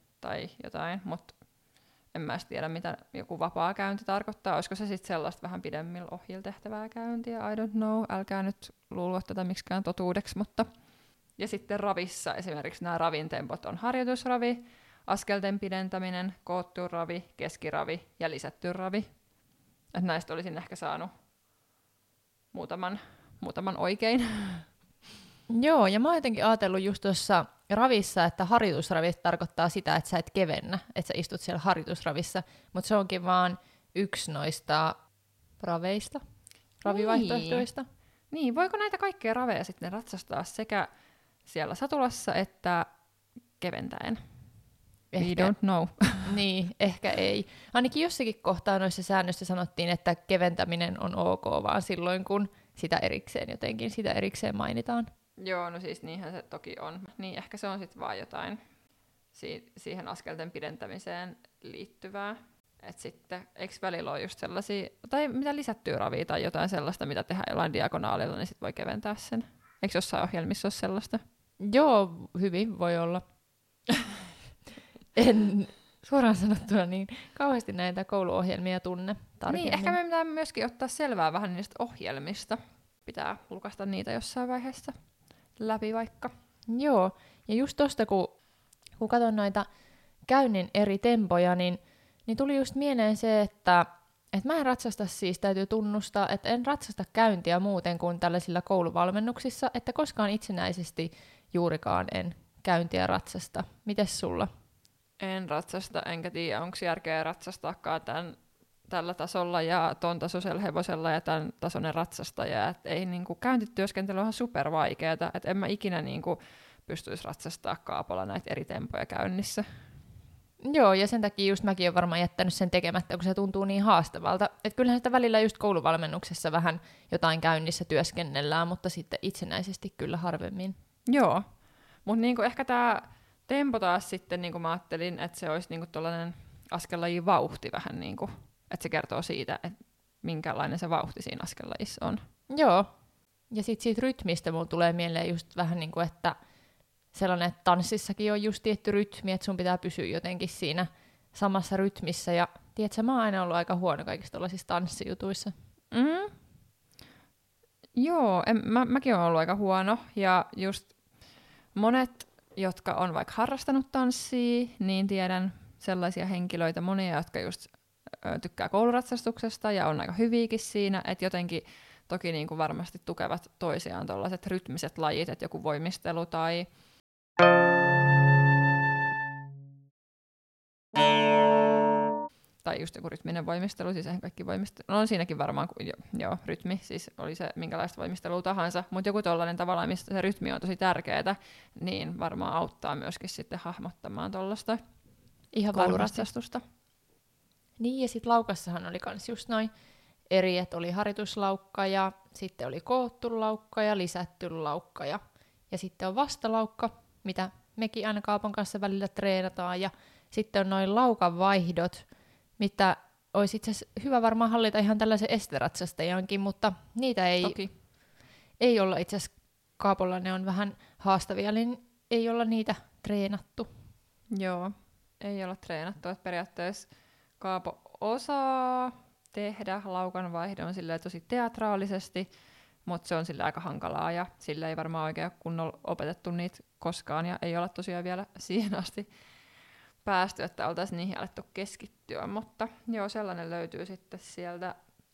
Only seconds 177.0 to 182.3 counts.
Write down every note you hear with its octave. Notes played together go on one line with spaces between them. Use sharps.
C#3 F3 D#5 A5
D3 A3 A#5